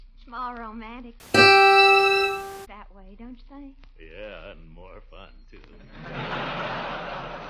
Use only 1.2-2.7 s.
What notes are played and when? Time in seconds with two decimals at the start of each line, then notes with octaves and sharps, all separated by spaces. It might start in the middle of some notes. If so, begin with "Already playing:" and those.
1.34 G4 E6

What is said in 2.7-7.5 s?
that way, don't you think? Yeah, and more fun, too.